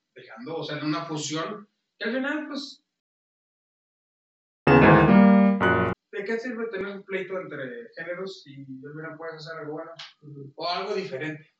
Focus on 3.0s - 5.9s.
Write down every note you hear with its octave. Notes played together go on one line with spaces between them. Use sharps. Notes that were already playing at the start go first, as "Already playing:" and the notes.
D#2 C#3 E3 B3 E7
D2 G#2 D#3 E3
G3 A#3
A#1 F#2 F#6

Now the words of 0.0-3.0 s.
dejando, o sea, en una fusión. Y al final, pues,